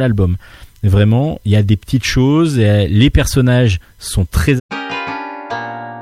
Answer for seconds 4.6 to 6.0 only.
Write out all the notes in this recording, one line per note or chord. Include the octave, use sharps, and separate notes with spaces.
C#4 G4 A#4 D#5
F4 B4 F5
C#4 D4
A#2 A#3 B3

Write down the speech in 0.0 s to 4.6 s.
l'album. Vraiment, il y a des petites choses. Les personnages sont très